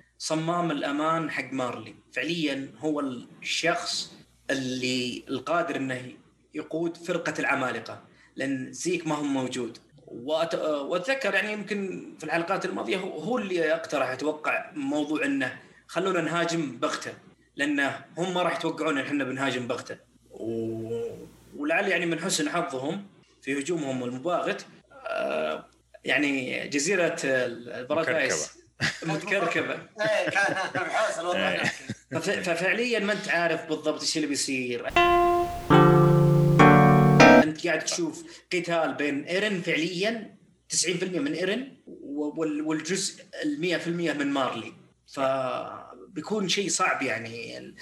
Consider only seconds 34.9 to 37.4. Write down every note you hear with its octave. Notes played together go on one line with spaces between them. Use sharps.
F4
D3 F3 G4
D3 F#3 A#3 G5 C#6
A#3 B3 C#4 D#4 E5 G5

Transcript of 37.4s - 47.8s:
أنت قاعد تشوف قتال بين إيرن فعليا 90% من إيرن وال- والجزء ال 100% من مارلي. فبيكون شيء صعب يعني.